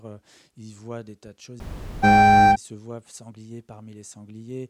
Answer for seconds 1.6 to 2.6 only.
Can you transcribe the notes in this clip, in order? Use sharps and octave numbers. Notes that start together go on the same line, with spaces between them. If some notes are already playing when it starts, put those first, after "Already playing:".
G#2 G5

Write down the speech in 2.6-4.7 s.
Ils se voient sangliers parmi les sangliers.